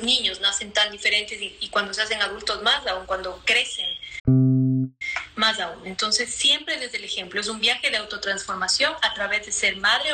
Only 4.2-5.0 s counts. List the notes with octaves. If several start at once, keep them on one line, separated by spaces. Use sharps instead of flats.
C3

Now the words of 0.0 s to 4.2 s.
niños nacen tan diferentes y, cuando se hacen adultos más, aún cuando crecen,